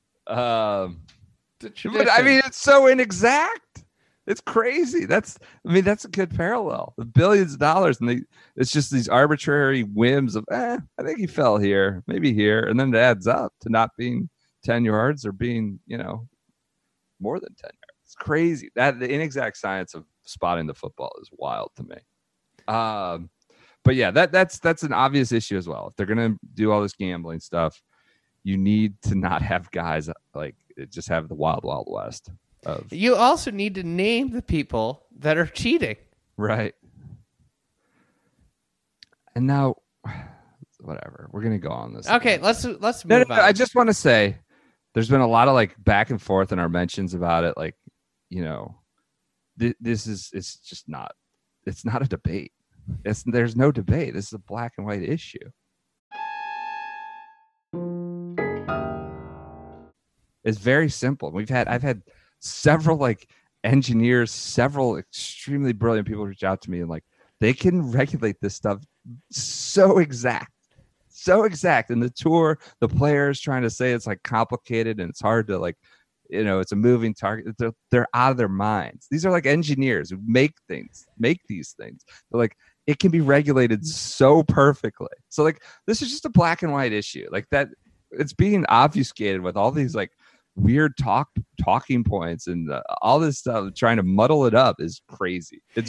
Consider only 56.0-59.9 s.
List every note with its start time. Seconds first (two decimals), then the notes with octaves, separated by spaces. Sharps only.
56.12 G#5 A5
57.73 F3 C5
58.38 F#1 G#4 B6
58.67 F#1 D#2 E5 G5 D#6 F6